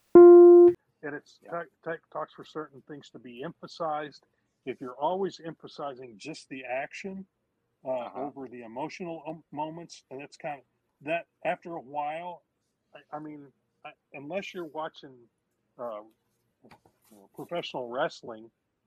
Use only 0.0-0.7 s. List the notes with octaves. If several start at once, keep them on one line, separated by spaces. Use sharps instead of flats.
F4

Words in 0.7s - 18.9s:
and it's Yeah. ta- ta- talks for certain things to be emphasized if you're always emphasizing just the action uh, Uh-huh. over the emotional um, moments and it's kind of that after a while i, I mean I, unless you're watching uh, professional wrestling